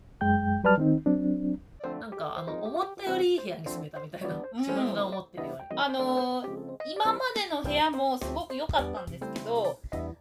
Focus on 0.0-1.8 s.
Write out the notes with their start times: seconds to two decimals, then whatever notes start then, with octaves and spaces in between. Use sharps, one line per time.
0.21 F#2 G#3 G5 G6
0.64 F#3 G3 B4 D5 A5 F6
0.78 D#3 C4 D#4
1.06 F#3 C4 D4